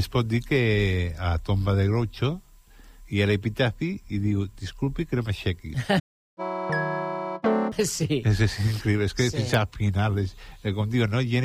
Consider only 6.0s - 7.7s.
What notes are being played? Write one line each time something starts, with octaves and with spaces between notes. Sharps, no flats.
F#3 E4
D#3 G#6
F#3 A3 C4 D4 A4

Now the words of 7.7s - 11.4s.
sí. És, és increïble, és que Sí. fins al final, és, eh, com diu, no ha